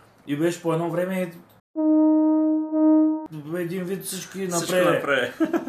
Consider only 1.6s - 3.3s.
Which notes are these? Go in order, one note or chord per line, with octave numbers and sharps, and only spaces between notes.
D#4
D#4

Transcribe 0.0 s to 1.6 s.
И беше по едно време